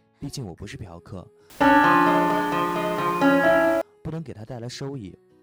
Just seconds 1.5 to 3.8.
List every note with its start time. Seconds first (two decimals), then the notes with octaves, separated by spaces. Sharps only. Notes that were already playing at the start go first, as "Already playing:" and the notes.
1.61 C#4 D4
1.84 F3
2.06 G#3
2.30 G#3
2.52 F3
2.76 G#3
2.98 F3
3.21 C#4
3.43 D4 E4